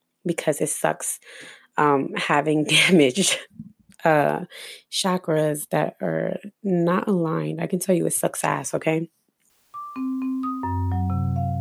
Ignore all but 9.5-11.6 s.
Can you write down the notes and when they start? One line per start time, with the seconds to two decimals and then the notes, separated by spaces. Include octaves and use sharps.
9.74 D6
9.96 C4
10.22 C4
10.43 D#6
10.63 F#2
10.92 F#3
11.10 C3
11.36 F5